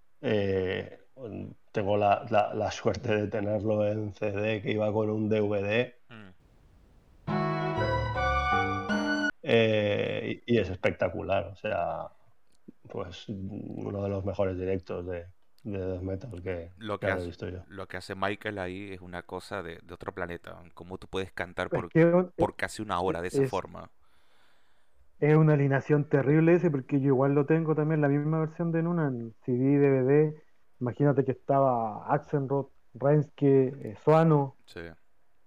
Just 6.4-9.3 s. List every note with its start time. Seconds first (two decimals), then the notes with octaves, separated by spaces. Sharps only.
7.28 D#3 G#3 E4 F#4
7.77 C#2 A2 B4 C5 B5
8.15 C#2 C5 F#5 D6
8.52 G2 A#4 G5
8.89 G#3 A#3 D4 F#6